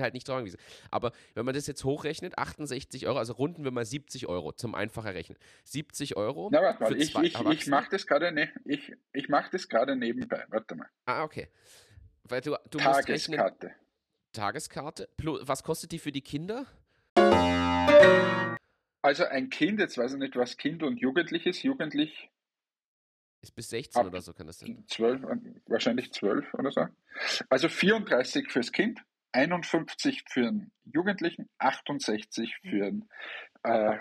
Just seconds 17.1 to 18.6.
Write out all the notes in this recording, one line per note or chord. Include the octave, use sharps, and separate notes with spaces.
G#3 F4 C#5
F2
A#3 D4 D5
A#2 E3 F#3 C#5 A#6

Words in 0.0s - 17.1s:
halt nicht dran gewesen. Aber wenn man das jetzt hochrechnet, 68 Euro, also runden wir mal 70 Euro zum einfacher Rechnen. 70 Euro. Na, warte mal, ich, ich, ich mache das gerade ne, ich, ich mach das gerade nebenbei. Warte mal. Ah, okay. Weil du, du Tageskarte. Rechnen, Tageskarte. Was kostet die für die Kinder?